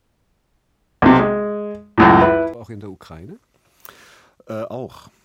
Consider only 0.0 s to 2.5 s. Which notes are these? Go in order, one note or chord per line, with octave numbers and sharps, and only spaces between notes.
B1 C3
G#3
C#2 F#2 A2
E4 B4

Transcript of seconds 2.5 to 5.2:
so auch in der Ukraine? Äh, auch.